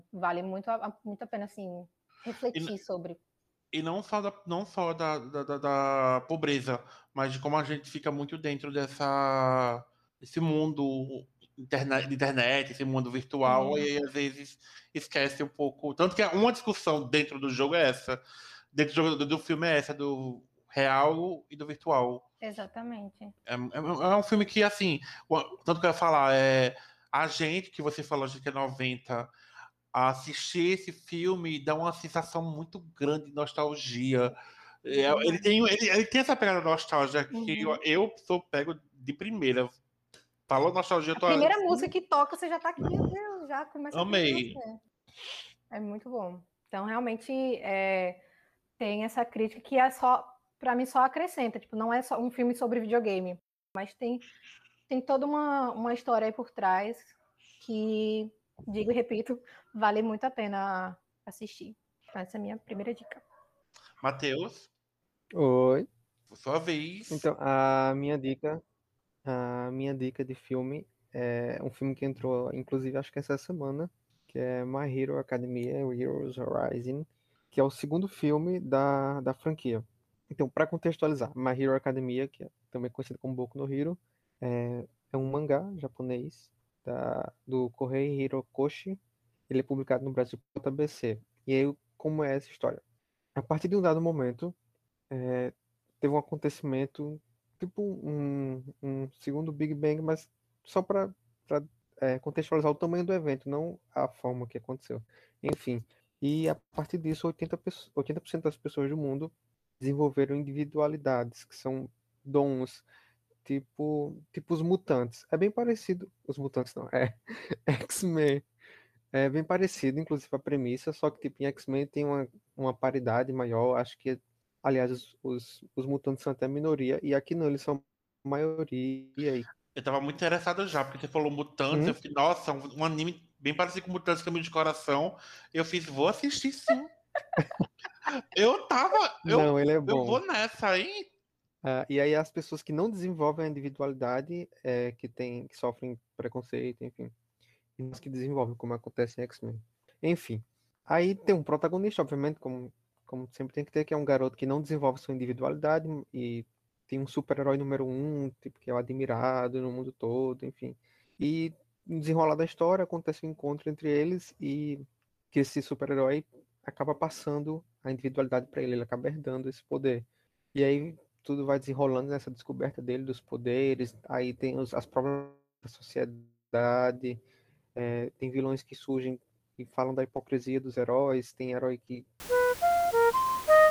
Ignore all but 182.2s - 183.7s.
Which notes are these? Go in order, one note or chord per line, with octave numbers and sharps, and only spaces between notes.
B4
F5
A#4
C6
D#5